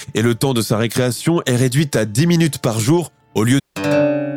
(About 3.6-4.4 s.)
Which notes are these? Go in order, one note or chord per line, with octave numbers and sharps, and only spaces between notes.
G2
D3
C#3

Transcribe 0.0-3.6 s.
et le temps de sa récréation est réduit à 10 minutes par jour au lieu